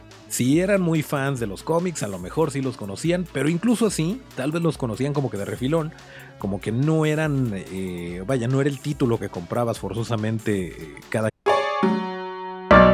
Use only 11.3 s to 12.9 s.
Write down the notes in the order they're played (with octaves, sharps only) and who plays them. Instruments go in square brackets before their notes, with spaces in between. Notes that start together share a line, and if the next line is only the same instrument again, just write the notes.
[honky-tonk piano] G#4 C#5 D5
F#3
[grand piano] B1 [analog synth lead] D5 [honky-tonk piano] C#6 F6